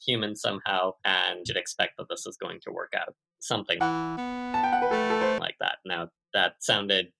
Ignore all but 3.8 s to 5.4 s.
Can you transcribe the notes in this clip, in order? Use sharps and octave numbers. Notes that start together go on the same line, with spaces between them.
E3 F#5
B3
A5
G5
F#5
B4
A3 A4
A4
C5